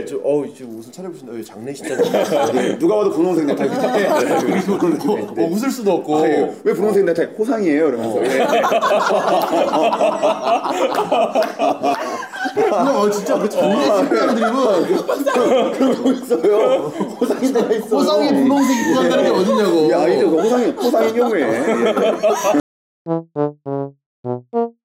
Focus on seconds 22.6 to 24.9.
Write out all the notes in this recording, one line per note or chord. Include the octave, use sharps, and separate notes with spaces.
E3
D3
C#3
B2
A#3